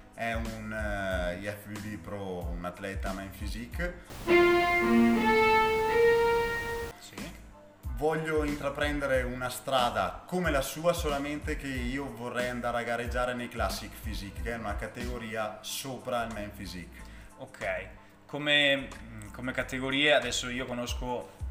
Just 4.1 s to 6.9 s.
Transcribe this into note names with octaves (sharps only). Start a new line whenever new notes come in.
F4
A#3
A4
A#4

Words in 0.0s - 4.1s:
è un uh, eh, IFBB Pro, un atleta main physique.